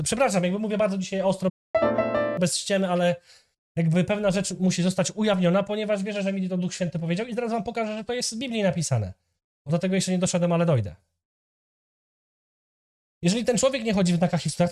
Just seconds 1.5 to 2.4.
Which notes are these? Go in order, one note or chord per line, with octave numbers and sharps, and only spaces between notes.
E5
A#2 A3 C4 D5
E5
D5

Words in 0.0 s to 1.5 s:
przepraszam, jakby mówię bardzo dzisiaj ostro,